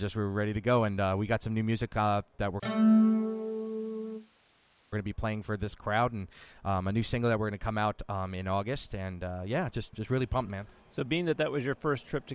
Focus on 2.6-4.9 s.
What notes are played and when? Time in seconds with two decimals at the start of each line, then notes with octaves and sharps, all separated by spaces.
2.63 G3 A3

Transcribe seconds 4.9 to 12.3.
going to be playing for this crowd, and um, a new single that we're going to come out um, in August, and uh, yeah, just just really pumped, man. So, being that that was your first trip to